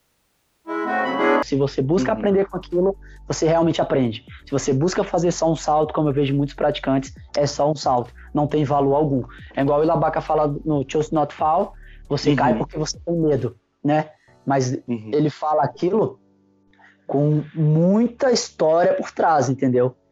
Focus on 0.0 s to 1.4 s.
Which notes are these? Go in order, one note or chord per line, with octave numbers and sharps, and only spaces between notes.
G#3 E4
C#3 A3 C4 F#4
F#3 B5
G#3 B3 C#4 D4 E4 G#4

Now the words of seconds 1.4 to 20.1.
Se você busca uhum. aprender com aquilo, você realmente aprende. Se você busca fazer só um salto, como eu vejo muitos praticantes, é só um salto, não tem valor algum. É igual o Ilabaca fala no Choose Not Fall, você uhum. cai porque você tem medo, né? Mas uhum. ele fala aquilo com muita história por trás, entendeu?